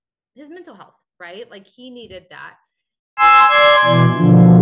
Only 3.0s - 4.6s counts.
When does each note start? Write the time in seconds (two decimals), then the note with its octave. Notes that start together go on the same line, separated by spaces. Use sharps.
3.18 G#5 C6 E6
3.50 D5 C6 G#6
3.85 B2 E3
4.15 B2 D3 F3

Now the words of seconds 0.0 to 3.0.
his mental health, right? Like he needed that.